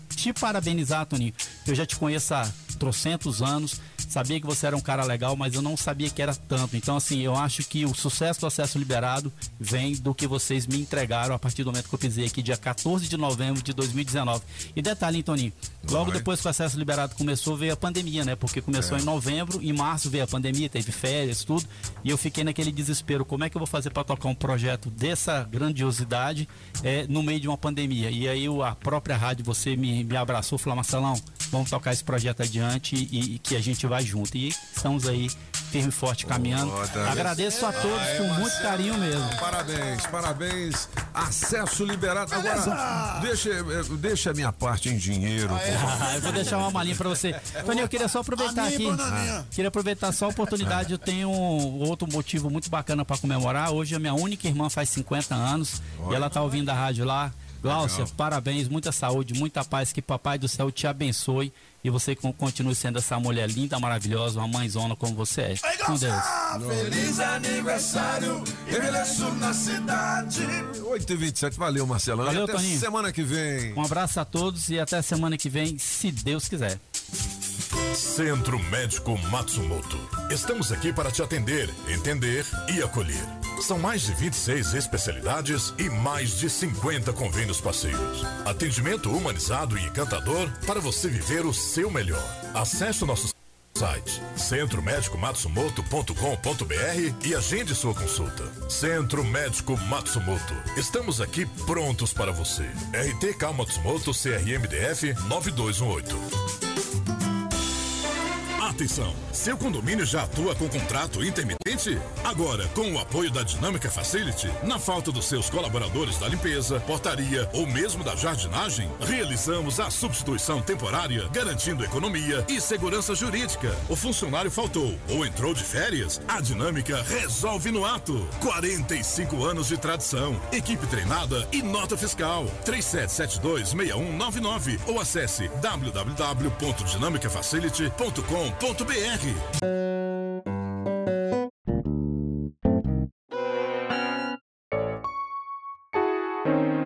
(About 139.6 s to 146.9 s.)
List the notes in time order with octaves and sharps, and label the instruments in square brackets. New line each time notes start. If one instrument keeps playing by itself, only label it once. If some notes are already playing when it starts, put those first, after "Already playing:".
[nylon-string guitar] F#3
G2
G3
F#3
B3
[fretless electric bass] D#1 C#2 A#2
D2
F#2 A2 A3 C4
C2 D#3
[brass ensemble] B2 C4 [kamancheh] B4
[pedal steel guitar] B3 C#4 [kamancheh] F6
[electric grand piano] A1 A4 C#5 D5 C#7
C#6
E4 F#4 G#4 A5 C#7
D#3 C4 C#4 D#4 C5 C#5